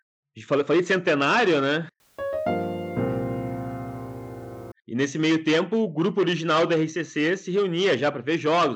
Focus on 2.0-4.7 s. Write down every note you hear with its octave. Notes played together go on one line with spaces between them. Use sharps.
C#5
D#5
G2 F3 A#3 F5
C2 A#2 F3 C4 F4